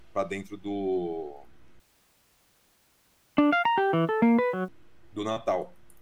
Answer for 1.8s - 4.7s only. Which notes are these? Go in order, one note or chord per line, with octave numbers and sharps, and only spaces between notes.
D4
F5
A#5
G4
E3
A4
A#3
B4
F#3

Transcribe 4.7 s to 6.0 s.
do Natal.